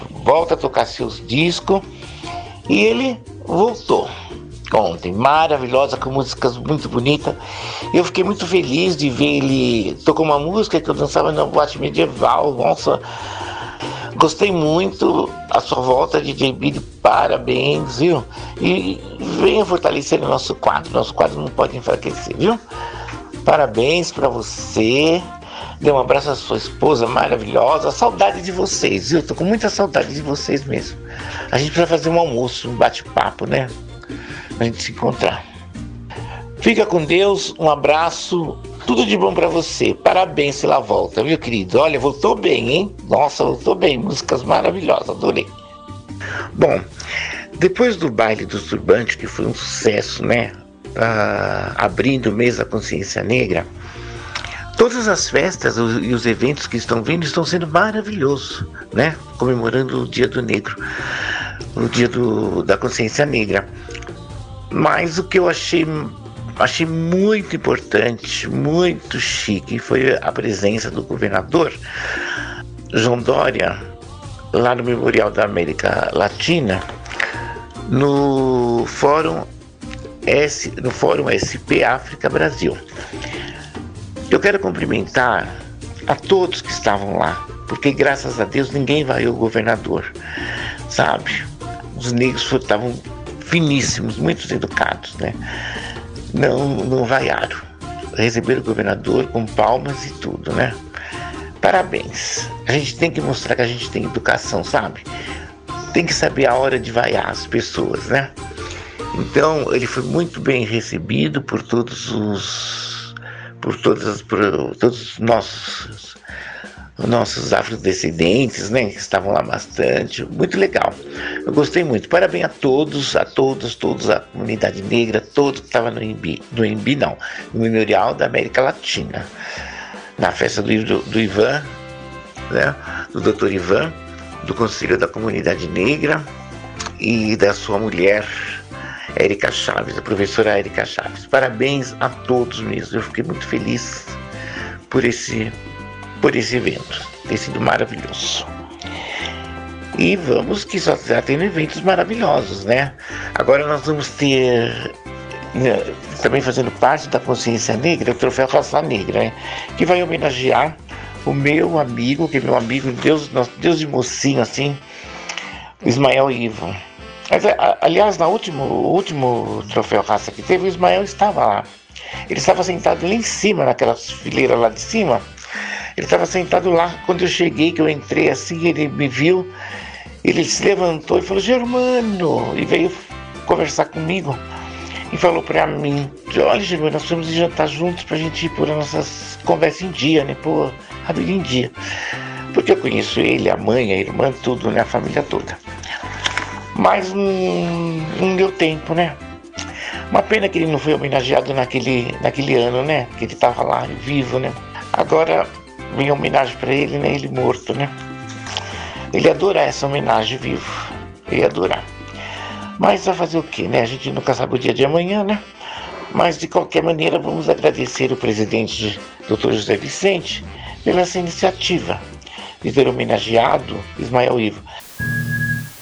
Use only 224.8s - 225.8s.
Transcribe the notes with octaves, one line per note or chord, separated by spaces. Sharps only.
D#1 D3 G#6